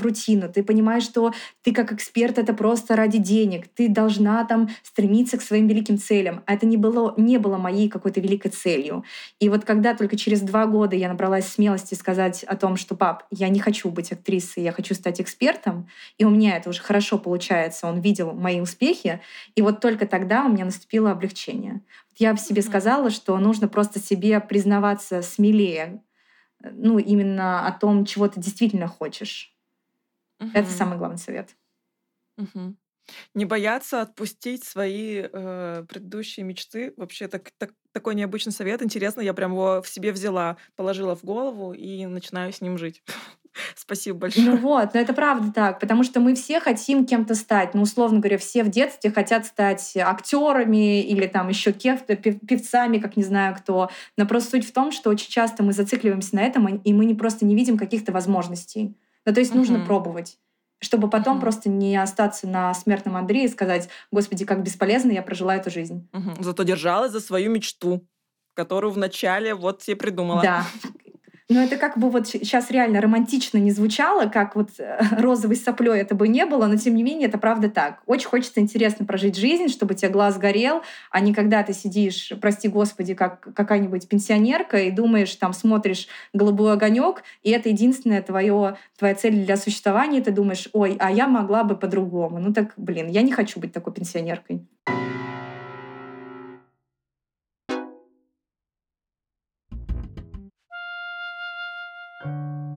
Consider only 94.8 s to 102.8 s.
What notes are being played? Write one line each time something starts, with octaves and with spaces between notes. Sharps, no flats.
A#1 C3 F#3 B5 B6
C4 D#4 F4 F#4 B4 G#5
A#1
A#1 E2
G1
E2
G3
F5
D3 C#5 G6